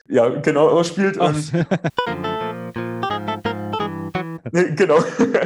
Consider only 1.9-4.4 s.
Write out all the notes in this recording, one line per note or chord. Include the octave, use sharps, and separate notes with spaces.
B4
F#2 D3 F3 A#3 A#4
A3 A4
A#2 F3
A#2 F3
G4
G#2 F3 G#3 G#4
A3 A4
G#2 F3 A#3 A#4
A4
G2 E3 G#3 G#4
E3 F#3 F#4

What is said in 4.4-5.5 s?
genau.